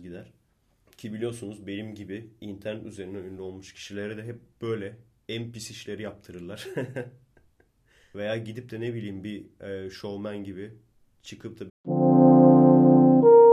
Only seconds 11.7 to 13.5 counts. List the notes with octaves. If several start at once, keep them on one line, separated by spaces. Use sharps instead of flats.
D3 F3 C4
A#4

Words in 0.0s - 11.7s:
gider. Ki biliyorsunuz benim gibi internet üzerine ünlü olmuş kişilere de hep böyle en pis işleri yaptırırlar. veya gidip de ne bileyim bir e, showman gibi çıkıp da